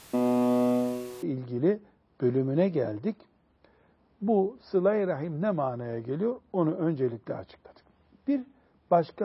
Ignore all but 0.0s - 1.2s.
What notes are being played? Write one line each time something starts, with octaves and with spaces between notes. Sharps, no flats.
B2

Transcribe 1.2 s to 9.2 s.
ilgili bölümüne geldik. Bu sıla-i rahim ne manaya geliyor? Onu öncelikle açıkladık. Bir başka